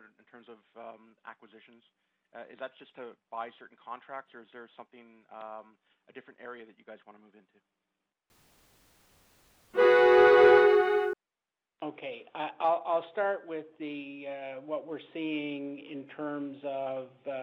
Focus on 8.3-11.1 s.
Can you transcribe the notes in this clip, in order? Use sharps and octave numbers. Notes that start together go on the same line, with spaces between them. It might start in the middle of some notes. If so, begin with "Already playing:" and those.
F#4 G#4 B4 F#5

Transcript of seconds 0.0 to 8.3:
in terms of um, acquisitions? Uh, is that just to buy certain contracts, or is there something, um, a different area that you guys want to move into?